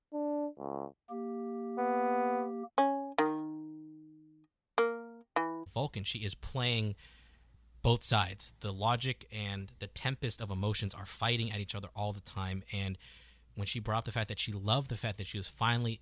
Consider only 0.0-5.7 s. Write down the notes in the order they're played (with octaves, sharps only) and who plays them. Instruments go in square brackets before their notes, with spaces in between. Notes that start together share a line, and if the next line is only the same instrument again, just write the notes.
[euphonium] D4
C#2
[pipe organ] A#3 G4
[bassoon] B3
[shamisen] C#4
D#3
A#3
E3